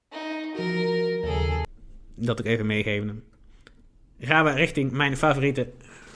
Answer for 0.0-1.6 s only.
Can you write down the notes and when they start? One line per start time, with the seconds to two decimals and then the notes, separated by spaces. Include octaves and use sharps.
0.12 D#4
0.55 F3 F#4 A#4
1.23 D#2 C#3 G#4 A4